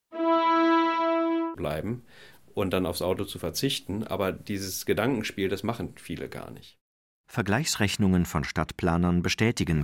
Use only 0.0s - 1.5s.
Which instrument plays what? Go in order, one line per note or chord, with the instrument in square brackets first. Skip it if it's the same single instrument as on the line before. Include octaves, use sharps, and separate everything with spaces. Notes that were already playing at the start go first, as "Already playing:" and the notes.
[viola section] E4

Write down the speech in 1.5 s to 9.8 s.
bleiben und dann aufs Auto zu verzichten, aber dieses Gedankenspiel, das machen viele gar nicht. Vergleichsrechnungen von Stadtplanern bestätigen